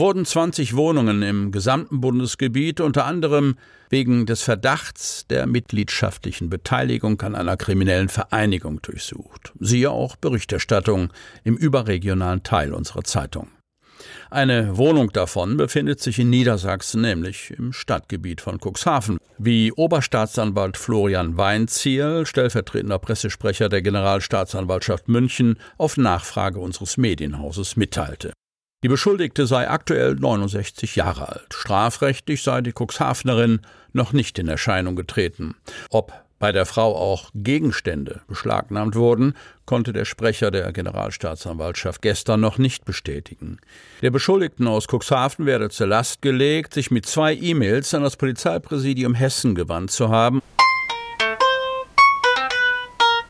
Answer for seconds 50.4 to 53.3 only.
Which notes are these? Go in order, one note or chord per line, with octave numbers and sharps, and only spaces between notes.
C6
A#4
A3
C5
C#6
B4
C4
B4
A#4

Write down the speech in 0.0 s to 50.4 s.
wurden 20 Wohnungen im gesamten Bundesgebiet unter anderem wegen des Verdachts der mitgliedschaftlichen Beteiligung an einer kriminellen Vereinigung durchsucht. Siehe auch Berichterstattung im überregionalen Teil unserer Zeitung. Eine Wohnung davon befindet sich in Niedersachsen, nämlich im Stadtgebiet von Cuxhaven. Wie Oberstaatsanwalt Florian Weinziel, stellvertretender Pressesprecher der Generalstaatsanwaltschaft München, auf Nachfrage unseres Medienhauses mitteilte. Die Beschuldigte sei aktuell 69 Jahre alt. Strafrechtlich sei die Cuxhavenerin noch nicht in Erscheinung getreten. Ob bei der Frau auch Gegenstände beschlagnahmt wurden, konnte der Sprecher der Generalstaatsanwaltschaft gestern noch nicht bestätigen. Der Beschuldigten aus Cuxhaven werde zur Last gelegt, sich mit zwei E-Mails an das Polizeipräsidium Hessen gewandt zu haben